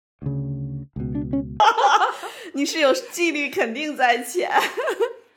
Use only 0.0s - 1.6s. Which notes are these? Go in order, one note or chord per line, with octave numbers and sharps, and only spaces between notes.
D2 C#3
C#2 B2
D4
C#4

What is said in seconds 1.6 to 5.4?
你是有纪律肯定在前。